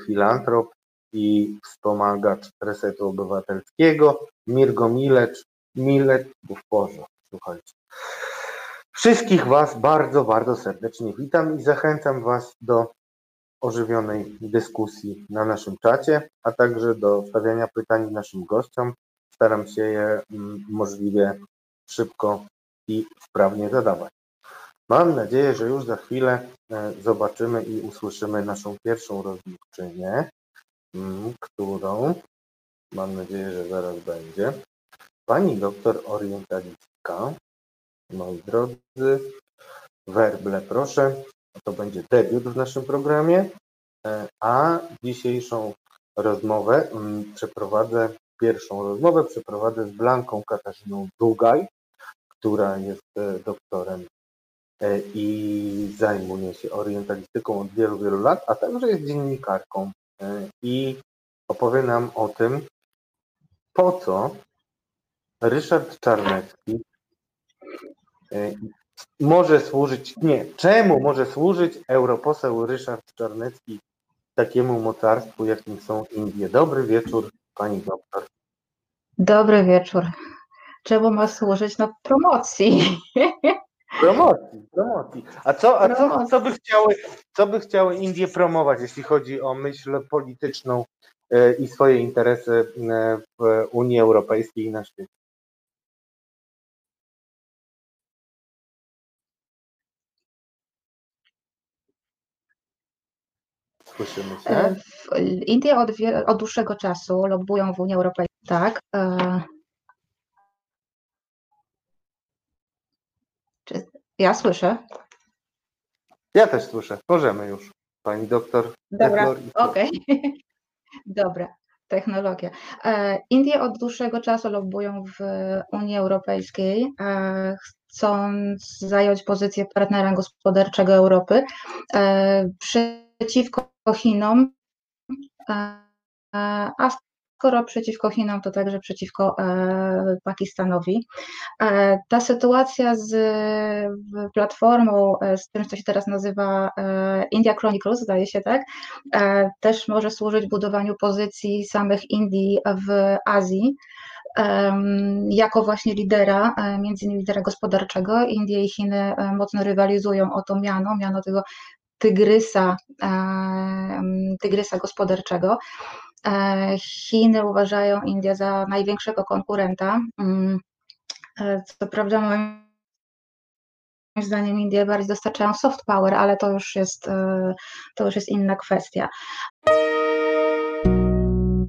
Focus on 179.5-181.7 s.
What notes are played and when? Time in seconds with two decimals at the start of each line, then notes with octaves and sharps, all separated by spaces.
179.67 D#4 A#4 D#5
180.85 B1 F#3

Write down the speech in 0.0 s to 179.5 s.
filantrop i wspomagacz Resetu Obywatelskiego. Mirgo Milecz, Milecz w porze, słuchajcie. Wszystkich Was bardzo, bardzo serdecznie witam i zachęcam Was do ożywionej dyskusji na naszym czacie, a także do stawiania pytań naszym gościom. Staram się je mm, możliwie szybko i sprawnie zadawać. Mam nadzieję, że już za chwilę e, zobaczymy i usłyszymy naszą pierwszą rozmówczynię, mm, którą mam nadzieję, że zaraz będzie. Pani doktor orientalistka. Moi drodzy, werble proszę. To będzie debiut w naszym programie, e, a dzisiejszą rozmowę mm, przeprowadzę, pierwszą rozmowę przeprowadzę z Blanką Katarzyną Dugaj, która jest e, doktorem i zajmuje się orientalistyką od wielu, wielu lat, a także jest dziennikarką i opowie nam o tym, po co Ryszard Czarnecki może służyć, nie, czemu może służyć europoseł Ryszard Czarnecki takiemu mocarstwu, jakim są Indie. Dobry wieczór, pani doktor. Dobry wieczór. czemu ma służyć? No promocji. Promocji, promocji. A co, a co, co, by chciały, co by chciały Indie promować, jeśli chodzi o myśl polityczną e, i swoje interesy e, w Unii Europejskiej i na świecie? Słyszymy się. E, Indie od, od dłuższego czasu lobbują w Unii Europejskiej, tak. Czy ja słyszę? Ja też słyszę. Możemy już. Pani doktor. Dobra, okej. Okay. Dobra, technologia. E, Indie od dłuższego czasu lobbują w Unii Europejskiej, e, chcąc zająć pozycję partnera gospodarczego Europy e, przeciwko Chinom, a skoro przeciwko Chinom, to także przeciwko e, Pakistanowi. E, ta sytuacja z platformą, e, z tym, co się teraz nazywa India Chronicles, zdaje się tak, też może służyć budowaniu pozycji samych Indii w Azji jako właśnie lidera, między innymi lidera gospodarczego. Indie i Chiny mocno rywalizują o to miano, miano tego tygrysa, tygrysa gospodarczego. E, Chiny uważają Indię za największego konkurenta. Mm, e, co prawda, moim zdaniem Indie bardziej dostarczają soft power, ale to już jest, e, to już jest inna kwestia.